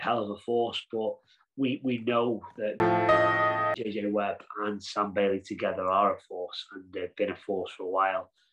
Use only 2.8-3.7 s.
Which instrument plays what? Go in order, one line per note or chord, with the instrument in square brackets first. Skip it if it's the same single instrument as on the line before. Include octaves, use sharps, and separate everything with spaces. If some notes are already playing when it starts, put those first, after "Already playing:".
Already playing: [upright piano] A2 F3
D#5